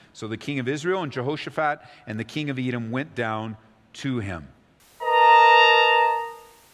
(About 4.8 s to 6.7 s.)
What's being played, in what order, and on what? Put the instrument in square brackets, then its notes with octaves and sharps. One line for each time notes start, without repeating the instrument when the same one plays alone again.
[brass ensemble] A#4 B4 D#5 A5 A#5